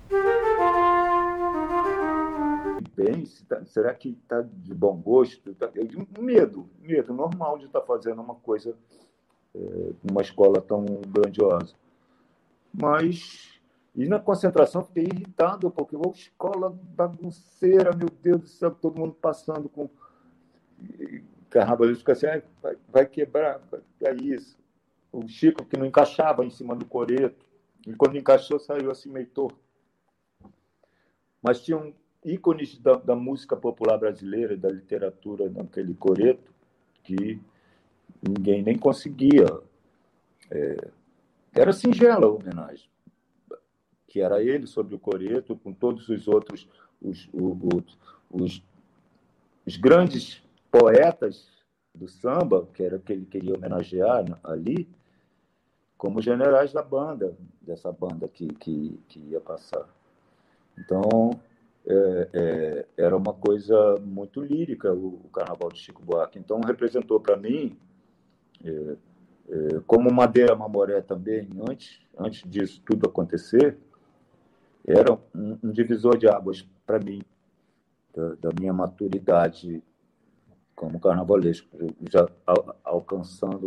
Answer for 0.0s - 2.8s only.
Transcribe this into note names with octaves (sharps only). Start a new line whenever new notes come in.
G4
A#4
A4
F4
F4
F4
D#4
F4
G4
D#4
D#4
D4
G4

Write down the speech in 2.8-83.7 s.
bem? Tá, será que está de bom gosto? Tá, eu, medo, medo normal de estar tá fazendo uma coisa, é, uma escola tão grandiosa. Mas, e na concentração fiquei irritado, porque uma escola bagunceira, meu Deus do céu, todo mundo passando com carnavalesco assim, ah, vai, vai quebrar, é isso. O Chico que não encaixava em cima do coreto, e quando encaixou saiu assim meio torto mas tinham ícones da, da música popular brasileira, da literatura naquele coreto, que ninguém nem conseguia. É, era singela a homenagem, que era ele sobre o coreto, com todos os outros, os, os, os, os grandes poetas do samba, que era que ele queria homenagear ali, como generais da banda, dessa banda que, que, que ia passar. Então, é, é, era uma coisa muito lírica o, o, Carnaval de Chico Buarque. Então, representou para mim, é, é, como Madeira Mamoré também, antes, antes disso tudo acontecer, era um, um divisor de águas para mim, da, da, minha maturidade como carnavalesco, já al, alcançando